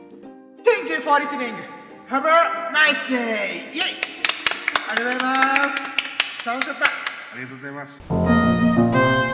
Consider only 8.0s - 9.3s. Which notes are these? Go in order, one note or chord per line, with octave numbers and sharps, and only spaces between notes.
F1
A#3 D#5
A#1
A#3
A#2
C3 C5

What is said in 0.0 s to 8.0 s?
Thank you for listening. Have a nice day! イェイありがとうございます。楽しかった。ありがとうございます。